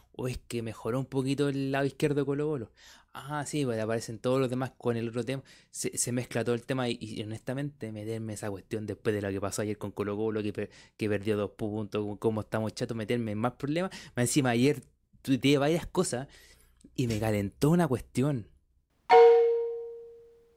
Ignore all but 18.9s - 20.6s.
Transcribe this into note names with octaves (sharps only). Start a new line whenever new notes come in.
A#4 F#5 A#5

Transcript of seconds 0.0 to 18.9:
o oh, es que mejoró un poquito el lado izquierdo de Colo Colo. Ah, sí, pues aparecen todos los demás con el otro tema. Se, mezcla todo el tema y, honestamente meterme esa cuestión después de lo que pasó ayer con Colo Colo, que, que perdió dos puntos, como estamos chatos, meterme en más problemas. Más encima ayer tuiteé varias cosas y me calentó una cuestión.